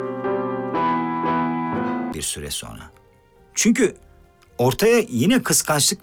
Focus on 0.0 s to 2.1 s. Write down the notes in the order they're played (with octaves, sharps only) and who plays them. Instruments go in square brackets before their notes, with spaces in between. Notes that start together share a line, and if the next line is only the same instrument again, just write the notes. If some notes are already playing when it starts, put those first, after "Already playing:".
Already playing: [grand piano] B2 G3 C4 G4
B2 G3 C4 G4
E3 B3 E4
E3 B3 E4
A2 F3 B3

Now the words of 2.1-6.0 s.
bir süre sonra. Çünkü ortaya yine kıskançlık